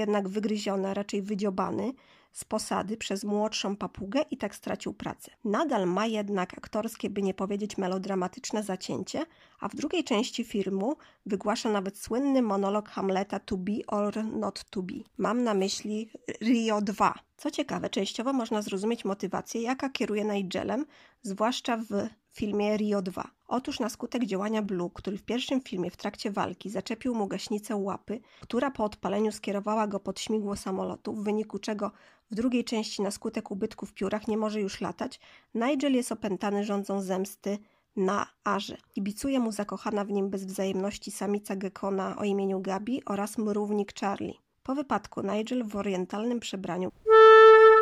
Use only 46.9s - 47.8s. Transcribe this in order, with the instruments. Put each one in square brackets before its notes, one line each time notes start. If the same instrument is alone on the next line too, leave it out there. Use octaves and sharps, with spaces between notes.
[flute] A4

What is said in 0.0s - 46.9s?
jednak wygryziony, a raczej wydziobany z posady przez młodszą papugę i tak stracił pracę. Nadal ma jednak aktorskie, by nie powiedzieć melodramatyczne zacięcie, a w drugiej części filmu wygłasza nawet słynny monolog Hamleta To be or not to be. Mam na myśli Rio 2. Co ciekawe, częściowo można zrozumieć motywację, jaka kieruje Nigelem, zwłaszcza w filmie Rio 2. Otóż na skutek działania Blue, który w pierwszym filmie w trakcie walki zaczepił mu gaśnicę łapy, która po odpaleniu skierowała go pod śmigło samolotu, w wyniku czego w drugiej części na skutek ubytku w piórach nie może już latać, Nigel jest opętany rządzą zemsty na Arze. Kibicuje mu zakochana w nim bez wzajemności samica gekona o imieniu Gabi oraz mrównik Charlie. Po wypadku Nigel w orientalnym przebraniu